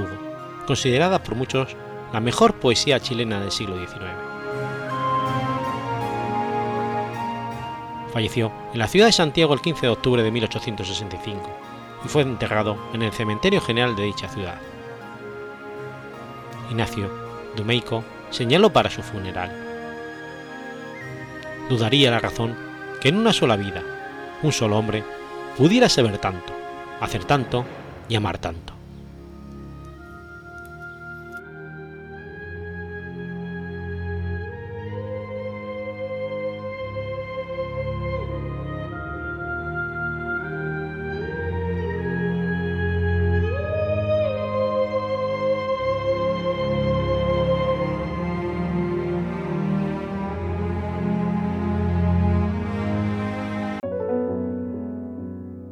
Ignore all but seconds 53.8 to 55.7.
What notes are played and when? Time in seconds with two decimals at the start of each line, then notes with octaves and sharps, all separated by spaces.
53.83 F#2 C#5
53.92 B4
54.00 A4
54.08 B3 B4
54.28 F#2
54.73 G#3
55.18 F#2